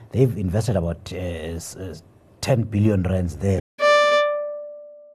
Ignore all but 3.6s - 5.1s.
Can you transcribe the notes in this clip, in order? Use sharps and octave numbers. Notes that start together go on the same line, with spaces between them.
D5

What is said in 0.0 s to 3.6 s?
They've invested about uh, uh 10 billion rands there.